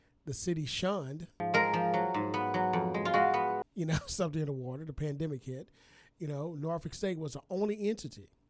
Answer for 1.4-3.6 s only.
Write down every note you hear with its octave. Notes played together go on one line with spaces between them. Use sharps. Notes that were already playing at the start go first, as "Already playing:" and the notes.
Already playing: G#2 F3
G#3 A#4
F3
F#3
G#2
B3
F#3
F2
G#3
F4
G#3 F#4
B3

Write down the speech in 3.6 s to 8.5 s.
You know, something in the water. The pandemic hit. You know, Norfolk State was the only entity